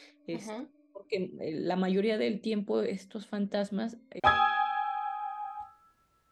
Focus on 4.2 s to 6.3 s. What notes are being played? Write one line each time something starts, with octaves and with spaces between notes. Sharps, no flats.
G5 G#5 D#6 E6 G#6